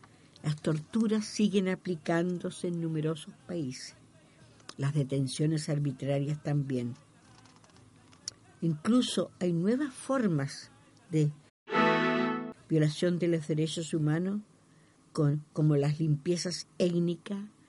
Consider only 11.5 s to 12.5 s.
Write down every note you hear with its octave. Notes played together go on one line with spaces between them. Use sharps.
E3 A3 B3 F#4 A4 E5